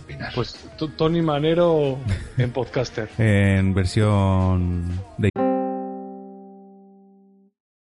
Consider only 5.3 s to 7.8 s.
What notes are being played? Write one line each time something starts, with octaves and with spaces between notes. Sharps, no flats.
G3 C4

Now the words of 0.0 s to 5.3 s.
opinar. Pues Tony Manero en podcaster. En versión de